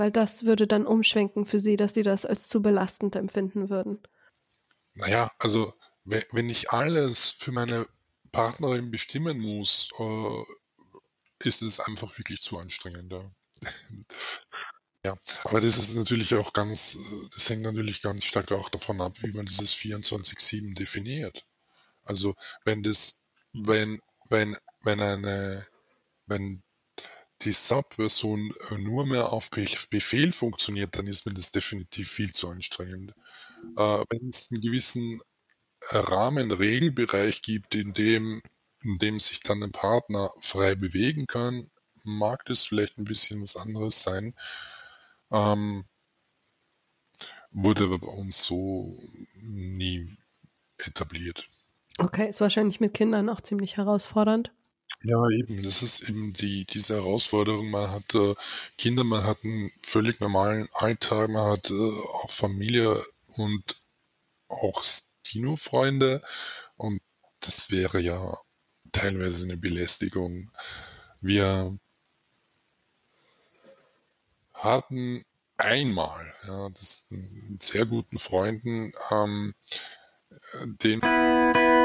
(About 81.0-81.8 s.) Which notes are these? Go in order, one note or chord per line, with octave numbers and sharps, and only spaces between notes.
B3 E4 B4
B3 E4 B4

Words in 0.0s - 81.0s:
weil das würde dann umschwenken für Sie, dass Sie das als zu belastend empfinden würden. Naja, also wenn ich alles für meine Partnerin bestimmen muss, äh, ist es einfach wirklich zu anstrengend. Ja. Aber das ist natürlich auch ganz, das hängt natürlich ganz stark auch davon ab, wie man dieses 24-7 definiert. Also wenn das, wenn, wenn, wenn eine, wenn die Sub-Version nur mehr auf Befehl funktioniert, dann ist mir das definitiv viel zu anstrengend. Äh, wenn es einen gewissen Rahmen, Regelbereich gibt, in dem, in dem sich dann ein Partner frei bewegen kann, mag das vielleicht ein bisschen was anderes sein. Ähm, wurde aber bei uns so nie etabliert. Okay, ist wahrscheinlich mit Kindern auch ziemlich herausfordernd. Ja, eben. Das ist eben die, diese Herausforderung. Man hat äh, Kinder, man hat einen völlig normalen Alltag, man hat äh, auch Familie und auch Dino-Freunde. Und das wäre ja teilweise eine Belästigung. Wir hatten einmal, ja, das mit sehr guten Freunden, ähm, den